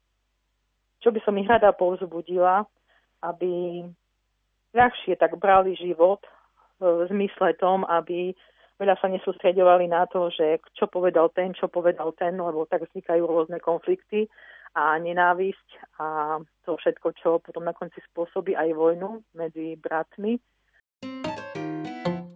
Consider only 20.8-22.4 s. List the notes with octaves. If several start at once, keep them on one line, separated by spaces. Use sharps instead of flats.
C4
C#4 D#4 E4 A5
C5 C#5
D#3 F4 G4
B3 E4
F3